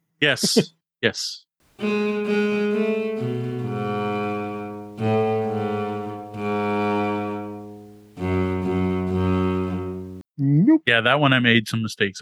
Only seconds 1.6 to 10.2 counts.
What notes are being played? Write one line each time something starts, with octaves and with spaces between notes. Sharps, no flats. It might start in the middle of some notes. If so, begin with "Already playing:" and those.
G#3
G#3
A3
B2
G#2
A2
G#2
G#2
F#2
F#2
F#2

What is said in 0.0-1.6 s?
Yes, yes.